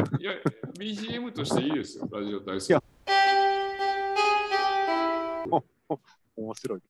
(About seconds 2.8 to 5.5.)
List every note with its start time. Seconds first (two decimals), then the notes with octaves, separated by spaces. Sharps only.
3.07 G4
3.79 G4
4.16 G#4
4.51 G4
4.87 E4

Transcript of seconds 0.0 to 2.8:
いや、BGM としていいですよ、ラジオ体いや、操。